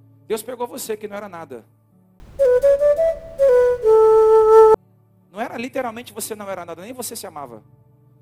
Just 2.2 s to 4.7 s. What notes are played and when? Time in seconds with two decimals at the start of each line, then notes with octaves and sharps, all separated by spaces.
2.39 C#5
2.45 B4
2.63 C#5
2.80 D5
2.97 E5
3.39 C#5
3.49 B4
3.84 A4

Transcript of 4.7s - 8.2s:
Não era literalmente você não era nada, nem você se amava.